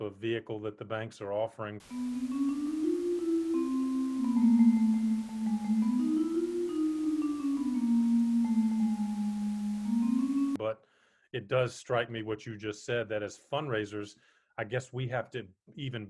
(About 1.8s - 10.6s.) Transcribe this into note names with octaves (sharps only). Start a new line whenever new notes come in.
B3
C4
C#4
D4
D#4
F4
E4
C4
A#3
B3
A3
A#3
A3
A3
A3
A3
G#3
A3
B3
D#4
E4
F4
D#4
D#4
D4
D4
C#4
B3
A#3
A3
A3
G#3
A#3
C4
C#4
C#4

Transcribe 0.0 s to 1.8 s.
of vehicle that the banks are offering,